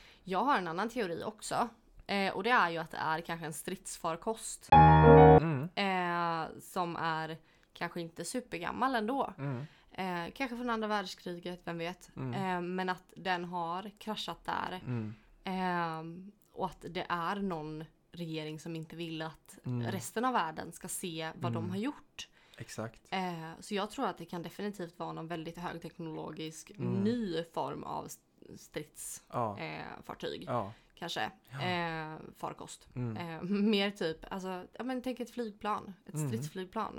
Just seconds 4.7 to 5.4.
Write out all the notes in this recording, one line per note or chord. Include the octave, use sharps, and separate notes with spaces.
D#2 G#5
A#5
D#3 A#3 C#4
F#5